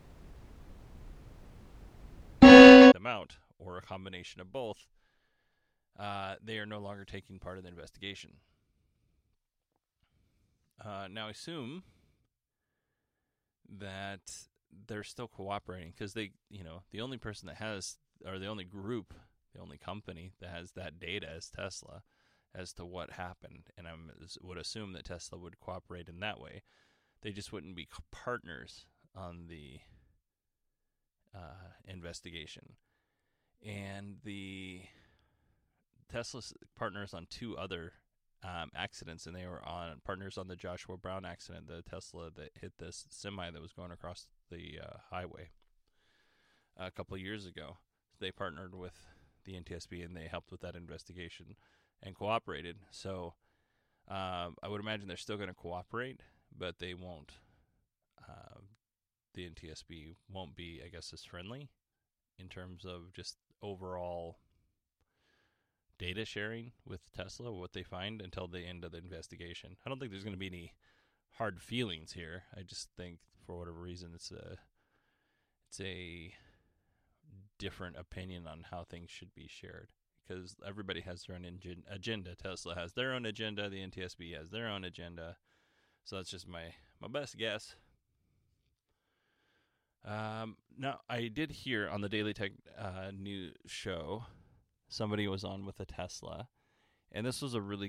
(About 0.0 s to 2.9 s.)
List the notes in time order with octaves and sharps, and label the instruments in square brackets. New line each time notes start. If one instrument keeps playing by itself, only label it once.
[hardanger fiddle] B3 C#5 [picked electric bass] C4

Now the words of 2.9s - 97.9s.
them out, or a combination of both, uh, they are no longer taking part in the investigation. Uh, now, I assume that they're still cooperating because they, you know, the only person that has, or the only group the only company that has that data is Tesla as to what happened, and I would assume that Tesla would cooperate in that way. They just wouldn't be partners on the uh, investigation, and the Tesla partners on two other um, accidents, and they were on partners on the Joshua Brown accident, the Tesla that hit this semi that was going across the uh, highway a couple years ago. They partnered with the NTSB and they helped with that investigation and cooperated. So um, I would imagine they're still going to cooperate, but they won't. Uh, the NTSB won't be, I guess, as friendly in terms of just overall data sharing with Tesla, what they find until the end of the investigation. I don't think there's going to be any hard feelings here. I just think for whatever reason it's a it's a different opinion on how things should be shared because everybody has their own agenda. Tesla has their own agenda. The NTSB has their own agenda. So that's just my my best guess. Um, now I did hear on the Daily Tech uh, News show somebody was on with a Tesla, and this was a really